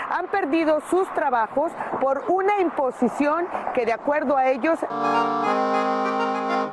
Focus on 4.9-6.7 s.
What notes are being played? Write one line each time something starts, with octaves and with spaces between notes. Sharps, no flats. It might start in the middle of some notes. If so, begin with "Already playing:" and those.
Already playing: D3 G3 A#3
G#5
A#4 A#5
D#3 G#3 C4 G#4 G#5
G#4 G#5
G4 G5
A#4 A#5
G#4 G#5
F4 F5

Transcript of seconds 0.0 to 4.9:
han perdido sus trabajos por una imposición que de acuerdo a ellos